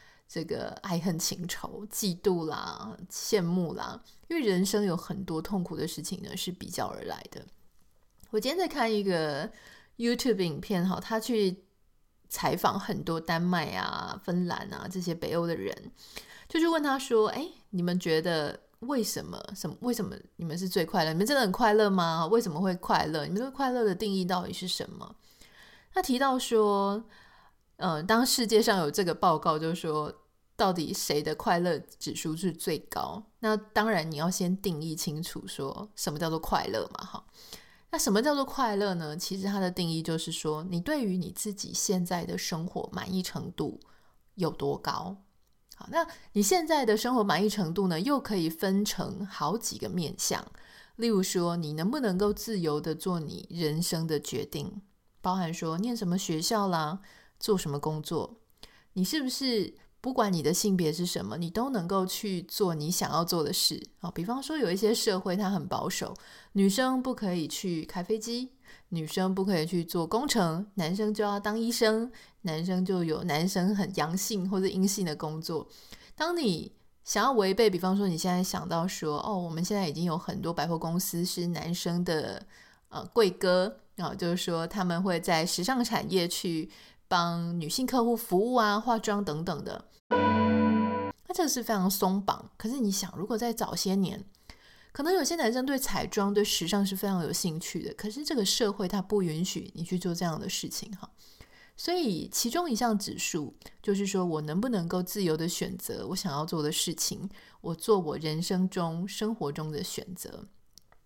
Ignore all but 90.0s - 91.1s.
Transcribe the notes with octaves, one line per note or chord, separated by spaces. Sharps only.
G2 A3 B4 F#6